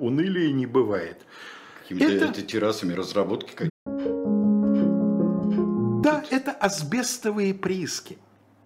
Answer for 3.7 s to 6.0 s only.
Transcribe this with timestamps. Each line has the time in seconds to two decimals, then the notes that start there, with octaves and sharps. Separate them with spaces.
3.86 C#4
4.05 A#4
4.25 G#3
4.44 G#3
4.63 C#4
4.82 F3
5.00 G#3
5.20 F3
5.39 G#3
5.58 F4
5.77 A#2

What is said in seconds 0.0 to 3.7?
Унылее не бывает. Какими-то это, это террасами разработки какие-то?